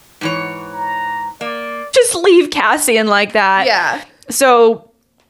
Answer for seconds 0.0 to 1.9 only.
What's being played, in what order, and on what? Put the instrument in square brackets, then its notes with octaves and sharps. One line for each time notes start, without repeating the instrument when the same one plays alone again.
[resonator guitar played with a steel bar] G#2 E3 C#5
[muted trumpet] A#5
[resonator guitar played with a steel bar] A#3 [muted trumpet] D5